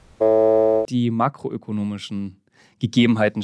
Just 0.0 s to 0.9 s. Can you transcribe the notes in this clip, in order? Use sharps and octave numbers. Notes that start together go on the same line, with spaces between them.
A2